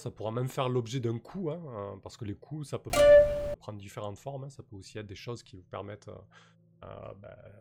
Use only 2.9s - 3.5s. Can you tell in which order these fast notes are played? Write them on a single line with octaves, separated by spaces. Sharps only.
F5 D4 D5